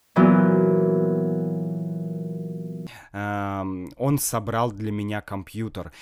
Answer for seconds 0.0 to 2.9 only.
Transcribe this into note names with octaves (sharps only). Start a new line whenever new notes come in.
A#2 E3 F#3 B3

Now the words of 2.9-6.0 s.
Э, он собрал для меня компьютер.